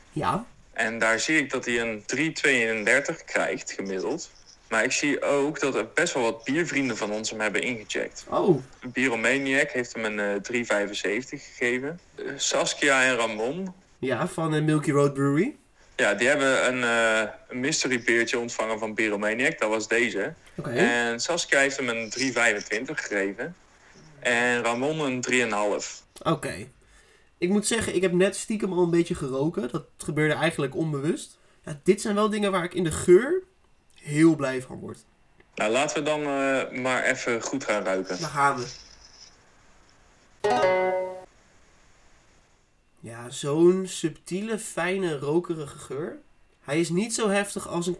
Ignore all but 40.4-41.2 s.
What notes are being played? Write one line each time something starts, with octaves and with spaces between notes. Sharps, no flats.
G#3
B3
D#4
F#3